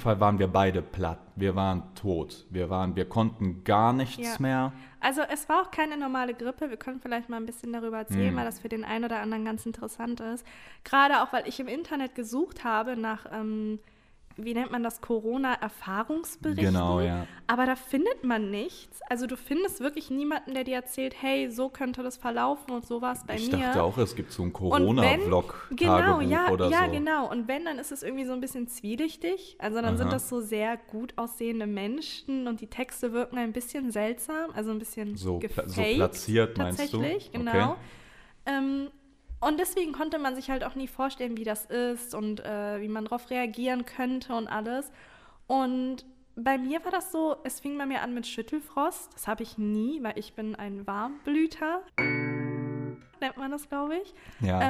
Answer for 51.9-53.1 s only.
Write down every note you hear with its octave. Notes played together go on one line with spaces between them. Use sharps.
B2 D3 C#7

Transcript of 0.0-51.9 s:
Fall waren wir beide platt. Wir waren tot. Wir waren, wir konnten gar nichts Ja. mehr. Also es war auch keine normale Grippe. Wir können vielleicht mal ein bisschen darüber Hm. erzählen, weil das für den einen oder anderen ganz interessant ist. Gerade auch, weil ich im Internet gesucht habe nach, ähm, wie nennt man das, Corona-Erfahrungsberichten. Genau, ja. Aber da findet man nichts. Also du findest wirklich niemanden, der dir erzählt, hey, so könnte das verlaufen und so war es bei ich mir. dachte auch, es gibt so einen Corona-Vlog, genau, ja, oder ja, so. genau. Und wenn, dann ist es irgendwie so ein bisschen zwielichtig. Also dann Aha. sind das so sehr gut aussehende Menschen und die Texte wirken ein bisschen seltsam, also ein bisschen So gefaked, so platziert, meinst du? tatsächlich, Okay. genau. Ähm, und deswegen konnte man sich halt auch nie vorstellen, wie das ist und äh, wie man darauf reagieren könnte und alles. Und bei mir war das so, es fing bei mir an mit Schüttelfrost. Das habe ich nie, weil ich bin ein Warmblüter,